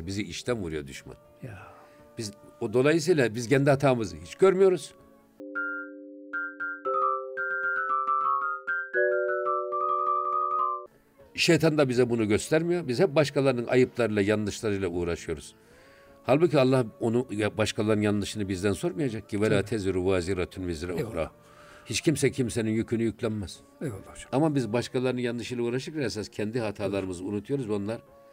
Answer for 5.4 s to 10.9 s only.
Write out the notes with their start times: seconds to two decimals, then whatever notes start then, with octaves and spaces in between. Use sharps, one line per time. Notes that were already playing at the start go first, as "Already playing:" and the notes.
Already playing: D4 G4 C5
5.55 F6 G6
6.33 F6 G6
6.60 F6 G6
6.85 G4 C5 E6
6.94 D#6
7.02 D6 E6
7.37 F6 G6
7.50 F6 G6
7.63 F6 G6
7.76 E6 F#6
7.89 D6 E6
8.07 D6 E6
8.21 E6
8.24 C#6 D#6
8.41 D#6 F6
8.67 F6 G6
8.93 F#4 B4 D5 F#6 G#6
9.11 F6 G6
9.28 E6 F#6
9.45 D6 E6
9.72 D6
9.81 D#6
9.89 D6
9.99 D#6
10.06 D6
10.15 D#6
10.25 D6
10.33 D#6
10.41 D6
10.51 D#6
10.59 C6 D6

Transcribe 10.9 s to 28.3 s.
Şeytan da bize bunu göstermiyor. Biz hep başkalarının ayıplarıyla, yanlışlarıyla uğraşıyoruz. Halbuki Allah onu başkalarının yanlışını bizden sormayacak ki vela teziru vaziratun vizre Eyvallah. Hiç kimse kimsenin yükünü yüklenmez. Eyvallah hocam. Ama biz başkalarının yanlışıyla uğraşırken esas kendi hatalarımızı unutuyoruz ve onlar